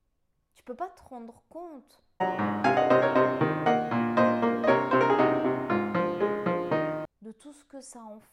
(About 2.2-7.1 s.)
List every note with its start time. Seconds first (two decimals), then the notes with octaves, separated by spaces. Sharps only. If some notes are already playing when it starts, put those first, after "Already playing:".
Already playing: F#3 F#5 A#5
2.39 G#2
2.64 C3 F5 G#5
2.77 D#5 F#5
2.90 C3 C5 D#5
3.02 A#4 C#5
3.15 C3 C5 D#5
3.41 D#3
3.66 A#3 D#5 F#5
3.91 A#2
4.17 A#2 C5 D#5
4.42 A#3
4.64 D#5
4.67 C3 A#4 C#5
4.91 C3 C5
5.01 A#4
5.10 G#4
5.18 C3 D#4 F#4
5.44 C3
5.70 G#2 F4
5.95 F3
6.20 G#3
6.46 F3
6.71 D#3 D#4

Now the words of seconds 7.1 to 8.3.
de tout ce que ça,